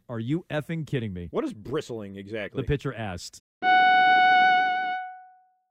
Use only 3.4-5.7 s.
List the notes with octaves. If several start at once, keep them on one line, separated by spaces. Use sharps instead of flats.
F#5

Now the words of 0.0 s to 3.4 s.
Are you effing kidding me? What is bristling exactly? The pitcher asked.